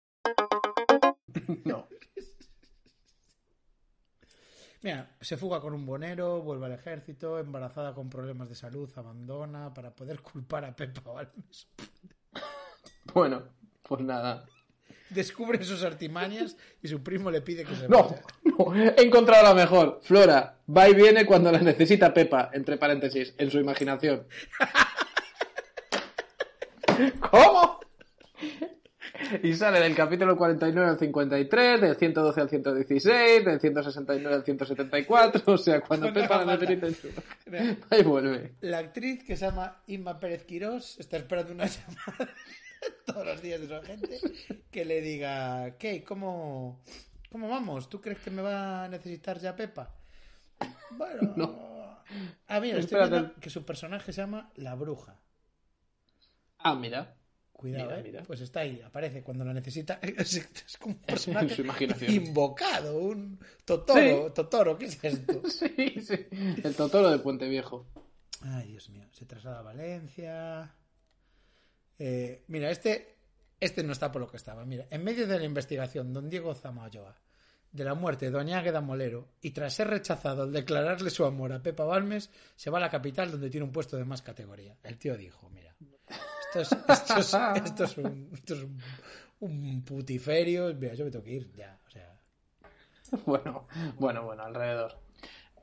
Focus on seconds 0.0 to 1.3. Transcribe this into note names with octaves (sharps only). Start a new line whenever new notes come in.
A#3
G#3
G#3
G#3
A#3
A#3 C#4
C#4 F4